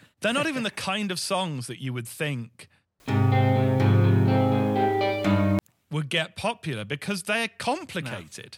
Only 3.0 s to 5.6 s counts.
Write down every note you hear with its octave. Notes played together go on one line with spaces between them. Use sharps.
G#2 C3
C4
C3
G#2 F3
C3
C4
G#3
G4
D5
G2 D#4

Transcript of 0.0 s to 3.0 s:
they're not even the kind of songs that you would think